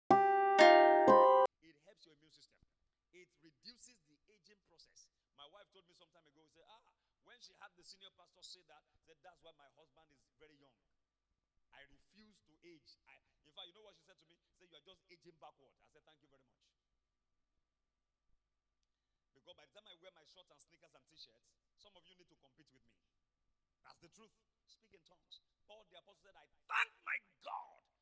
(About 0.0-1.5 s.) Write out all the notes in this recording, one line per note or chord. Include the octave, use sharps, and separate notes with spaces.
G4
D#4 F4
C5 B5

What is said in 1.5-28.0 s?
It helps your immune system. It reduces the aging process. My wife told me some time ago, she said, ah, when she had the senior pastor say that, said that's why my husband is very young. I refuse to age. I, in fact, you know what she said to me? She said, You are just aging backward. I said, Thank you very much. Because by the time I wear my shorts and sneakers and t-shirts, some of you need to compete with me. That's the truth. Speak in tongues. Paul the apostle said, I thank my God.